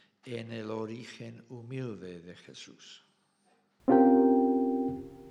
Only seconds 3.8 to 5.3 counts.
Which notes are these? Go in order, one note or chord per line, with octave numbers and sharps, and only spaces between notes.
C4 C#4 F4 G4 A#4 G5